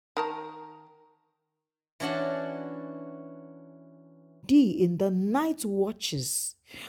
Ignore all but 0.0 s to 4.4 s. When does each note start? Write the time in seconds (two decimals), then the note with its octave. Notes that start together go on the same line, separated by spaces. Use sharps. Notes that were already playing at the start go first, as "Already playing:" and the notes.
0.17 D#3 A#4 A5
2.00 E3 C#4 D4 F#4 F#5 A5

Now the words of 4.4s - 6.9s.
thee in the night watches